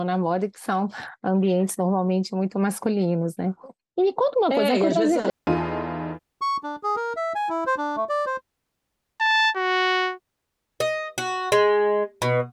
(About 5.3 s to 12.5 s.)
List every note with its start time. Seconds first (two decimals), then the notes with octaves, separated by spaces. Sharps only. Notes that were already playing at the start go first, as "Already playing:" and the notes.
5.47 E2 D#4 F4 A4 D#7
6.41 C#6
6.63 D4
6.83 G#4
6.96 A#4
7.16 E5
7.35 G#5
7.49 E4
7.66 C5
7.78 D4
7.96 A3
8.09 D5
8.26 C5
9.20 A5
9.56 F#4
10.80 D#5
11.18 F#4
11.52 G#3
12.22 B2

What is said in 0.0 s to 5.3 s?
na moda e que são ambientes normalmente muito masculinos, né? E me conta uma coisa,